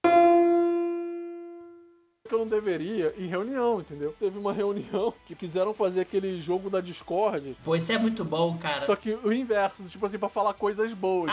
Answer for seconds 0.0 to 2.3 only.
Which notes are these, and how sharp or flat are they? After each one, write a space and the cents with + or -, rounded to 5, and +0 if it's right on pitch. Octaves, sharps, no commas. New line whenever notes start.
F4 -30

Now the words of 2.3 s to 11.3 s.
que eu não deveria em reunião, entendeu? Teve uma reunião que quiseram fazer aquele jogo da Discord, Pô, isso é muito bom, cara. só que o inverso, tipo assim, pra falar coisas boas.